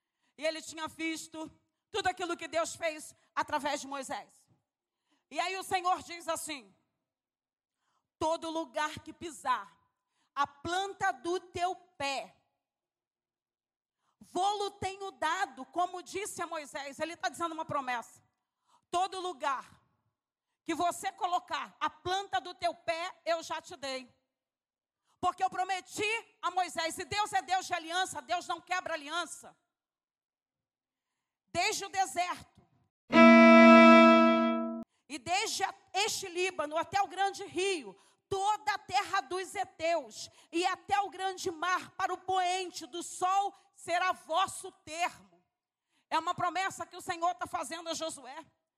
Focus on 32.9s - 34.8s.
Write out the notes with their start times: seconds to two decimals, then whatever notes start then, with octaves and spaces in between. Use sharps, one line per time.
33.12 A#3 E4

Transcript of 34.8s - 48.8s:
e desde este Líbano até o grande rio, toda a terra dos heteus e até o grande mar para o poente do sol será vosso termo. É uma promessa que o Senhor está fazendo a Josué.